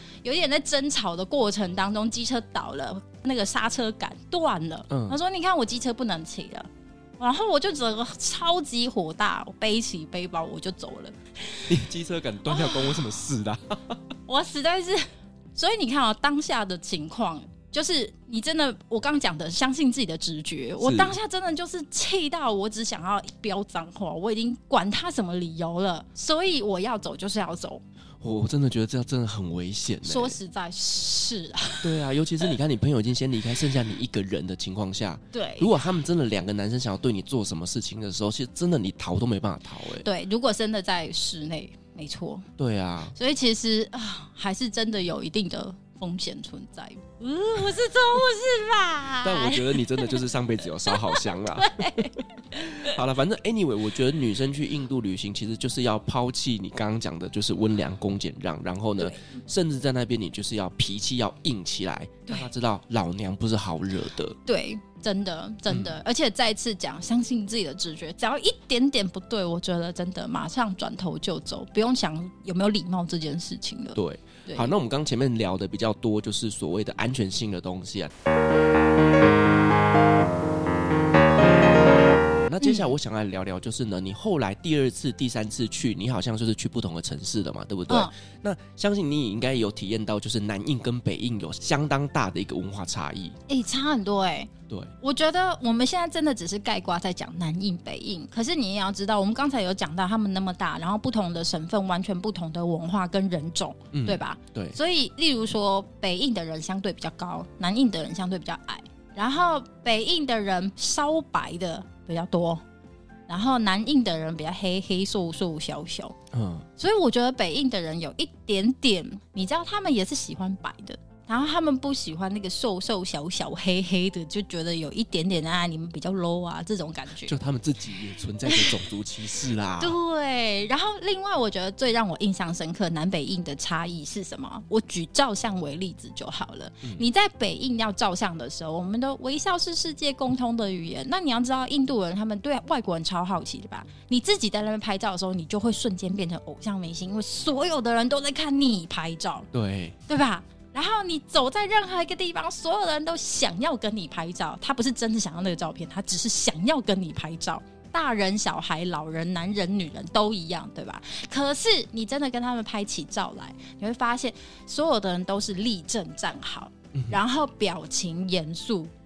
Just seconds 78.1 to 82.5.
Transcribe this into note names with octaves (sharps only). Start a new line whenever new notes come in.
D#2 C#5
A#4
D#3 A#4
D#2
D#3
C#5
G#2 A#4
D#3
G#2 G#5
D#3 F5
F2 D#5
D#3
F2
D#3
D#2 C#5
C#5
C#3 F3 D#5
D#2 D#5
A#4
C#3 F3 C#5
A#4
D#2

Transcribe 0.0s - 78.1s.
有一点在争吵的过程当中，机车倒了，那个刹车杆断了。嗯，他说：“你看我机车不能骑了。”然后我就整个超级火大，我背起背包我就走了。你机车杆断掉关我什么事的？我实在是。所以你看啊，当下的情况，就是你真的，我刚刚讲的，相信自己的直觉。我当下真的就是气到，我只想要飙脏话，我已经管他什么理由了，所以我要走就是要走。我真的觉得这样真的很危险。说实在，是啊。对啊，尤其是你看，你朋友已经先离开，剩下你一个人的情况下，对，如果他们真的两个男生想要对你做什么事情的时候，其实真的你逃都没办法逃。哎，对，如果真的在室内，没错。对啊，所以其实啊，还是真的有一定的。风险存在，嗯，我是宠物是吧？但我觉得你真的就是上辈子有烧好香啦。好了，反正 anyway，我觉得女生去印度旅行，其实就是要抛弃你刚刚讲的，就是温良恭俭让，然后呢，甚至在那边你就是要脾气要硬起来，让他知道老娘不是好惹的。对。真的，真的，嗯、而且再次讲，相信自己的直觉，只要一点点不对，我觉得真的马上转头就走，不用想有没有礼貌这件事情了。对好，那我们刚前面聊的比较多，就是所谓的安全性的东西啊。